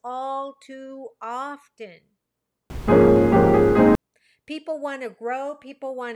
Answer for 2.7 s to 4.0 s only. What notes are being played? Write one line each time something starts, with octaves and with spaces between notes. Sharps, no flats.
G#2 F3 A#3 C#4 G#4
G#2 F3 A#3 C#4 G4
G#4
A#2 G#3 C4 D#4 G#4